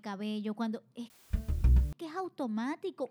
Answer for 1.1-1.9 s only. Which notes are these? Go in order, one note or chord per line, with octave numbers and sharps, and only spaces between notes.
A3
D1
B1
D3